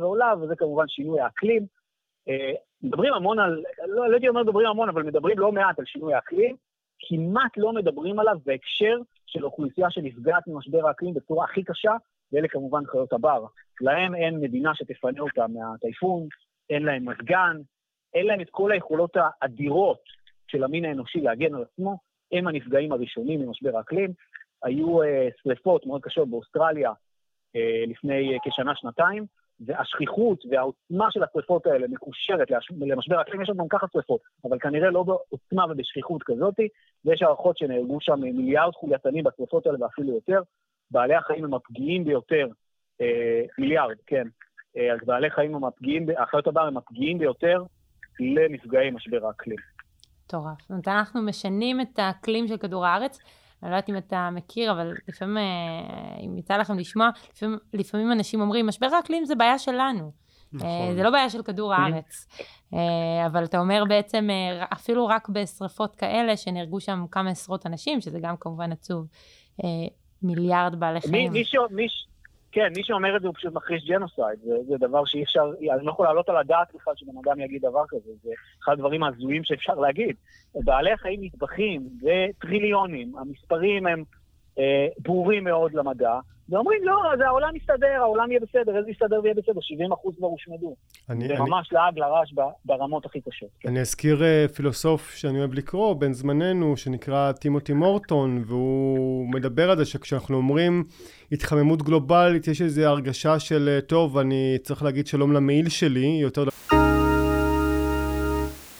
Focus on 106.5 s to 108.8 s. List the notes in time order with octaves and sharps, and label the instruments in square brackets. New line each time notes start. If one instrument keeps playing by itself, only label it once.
[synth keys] C#2 D#4 G#4 A#5 D#6 F6